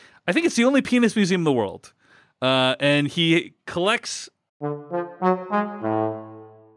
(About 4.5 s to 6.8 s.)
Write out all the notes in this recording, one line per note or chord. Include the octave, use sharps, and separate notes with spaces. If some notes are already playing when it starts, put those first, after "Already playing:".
D3
F3
F#3
G#3
A2